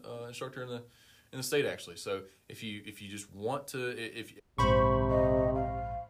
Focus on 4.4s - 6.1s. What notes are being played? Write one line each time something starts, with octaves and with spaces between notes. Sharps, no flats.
A#1 G#2 C3 C5 B5 C#6
D#5
F5